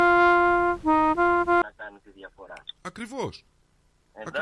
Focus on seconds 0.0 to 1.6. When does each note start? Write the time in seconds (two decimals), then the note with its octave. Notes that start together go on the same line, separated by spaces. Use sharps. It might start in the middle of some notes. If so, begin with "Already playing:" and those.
Already playing: F4
0.84 D#4
1.16 F4
1.46 F4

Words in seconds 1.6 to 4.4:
να κάνει τη διαφορά. Ακριβώς. Εντάξει.